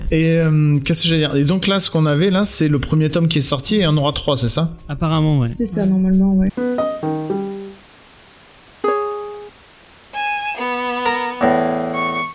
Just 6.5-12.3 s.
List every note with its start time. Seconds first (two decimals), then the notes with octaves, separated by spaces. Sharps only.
6.57 B3
6.78 D#5
7.03 D#3
7.30 G3
8.84 G#4 C#5
10.14 G#5 E7
10.58 B3
11.05 A#4 A#5
11.41 E2 A2
11.95 C#6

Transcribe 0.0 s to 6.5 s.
Et euh, qu'est-ce que j'allais dire? Et donc là, ce qu'on avait là, c'est le premier tome qui est sorti et il y en aura trois, c'est ça? Apparemment, ouais. C'est ça, normalement, ouais.